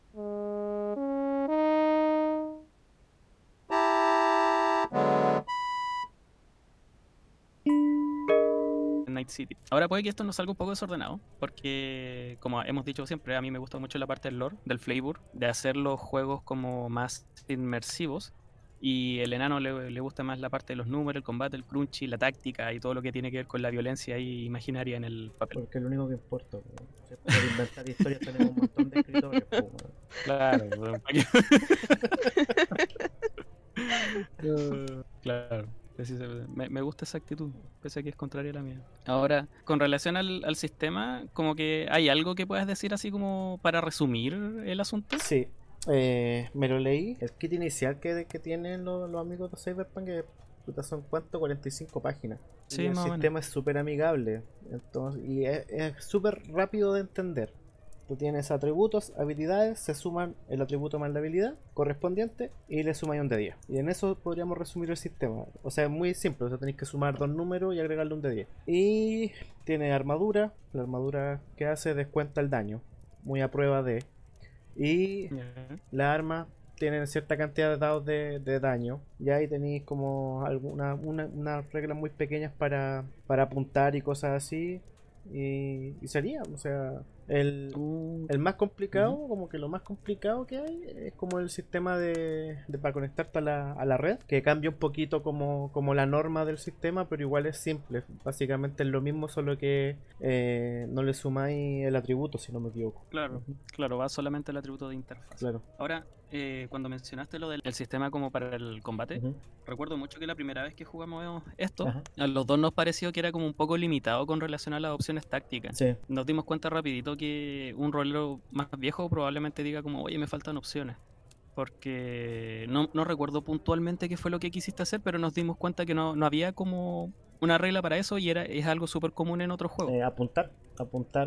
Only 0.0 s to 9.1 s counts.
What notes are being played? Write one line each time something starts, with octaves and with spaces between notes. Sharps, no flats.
G#3
C#4
D#4
E4 G4 A5 A#5
D3 F#3 G#3 B3
B5
D4 B5
G#4 A#4 D#5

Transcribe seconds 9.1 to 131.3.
en Night City. Ahora puede que esto nos salga un poco desordenado, porque como hemos dicho siempre, a mí me gusta mucho la parte del lore, del flavor, de hacer los juegos como más inmersivos y el enano le, gusta más la parte de los números, el combate, el crunchy, la táctica y todo lo que tiene que ver con la violencia imaginaria en el papel. Porque es lo único que importa. Por inventar historias tenemos un montón de escritores. claro. claro. Me, me, gusta esa actitud, pese a que es contraria a la mía. Ahora, con relación al, al, sistema, como que hay algo que puedas decir así como para resumir el asunto. Sí, eh, me lo leí, el kit inicial que, que tienen los, amigos de Cyberpunk, que son cuánto, 45 páginas. el sistema es súper amigable entonces, y es súper rápido de entender. Tú tienes atributos, habilidades, se suman el atributo más la habilidad correspondiente y le sumas un de 10. Y en eso podríamos resumir el sistema. O sea, es muy simple, o sea, tenéis que sumar dos números y agregarle un de 10. Y tiene armadura, la armadura que hace descuenta el daño, muy a prueba de y las armas tienen cierta cantidad de dados de, daño. Y ahí tenéis como alguna, unas reglas muy pequeñas para, para apuntar y cosas así. Y, sería, o sea, El, uh. el más complicado, como que lo más complicado que hay, es como el sistema de, para conectarte a la, a la, red, que cambia un poquito como, como la norma del sistema, pero igual es simple. Básicamente es lo mismo, solo que eh, no le sumáis el atributo, si no me equivoco. Claro, claro, va solamente el atributo de interfaz. Claro. Ahora, eh, cuando mencionaste lo del sistema como para el combate, recuerdo mucho que la primera vez que jugamos esto, a los dos nos pareció que era como un poco limitado con relación a las opciones tácticas. Nos dimos cuenta rapidito que un rolero más viejo probablemente diga como, oye, me faltan opciones. Porque no, no recuerdo puntualmente qué fue lo que quisiste hacer, pero nos dimos cuenta que no, no había como una regla para eso y era es algo súper común en otros juegos. Eh, apuntar, apuntar